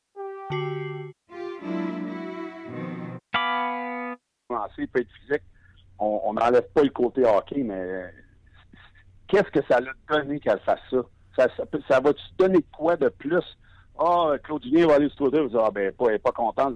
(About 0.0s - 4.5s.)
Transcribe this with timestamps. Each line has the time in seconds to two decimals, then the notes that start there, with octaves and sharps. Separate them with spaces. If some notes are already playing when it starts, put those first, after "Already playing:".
0.16 G4
0.50 D3 F#4 C7
1.30 F4 G4
1.60 F#3 G#3 A#3 D4 E4 F4
2.07 E4 F#4
2.69 B2 D#3 F3 C4
3.34 B3 F5 G#5 B5 D6